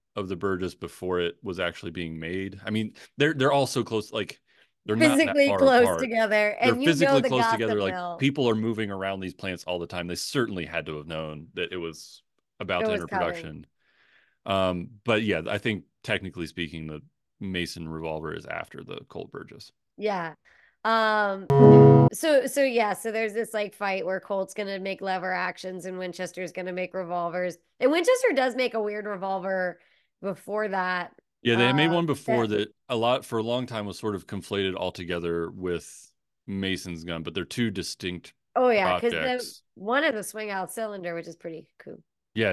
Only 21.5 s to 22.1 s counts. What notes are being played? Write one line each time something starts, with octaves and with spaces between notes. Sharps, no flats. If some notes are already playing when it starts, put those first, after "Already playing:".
Already playing: C#3
A2 G#3 B3